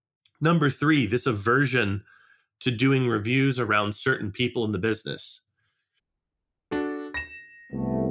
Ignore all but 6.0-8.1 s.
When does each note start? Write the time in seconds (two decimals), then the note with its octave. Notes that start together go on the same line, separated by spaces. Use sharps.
6.71 D4 F#4 A4
7.14 A#6 E7
7.72 C2 A3 B3